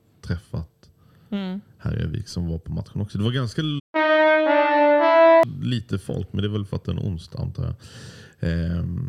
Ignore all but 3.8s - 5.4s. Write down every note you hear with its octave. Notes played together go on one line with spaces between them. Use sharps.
D#4
D4
E4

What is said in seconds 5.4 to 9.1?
lite folk, men det är väl för att det är en onsdag antar jag. Eh, Ja, jag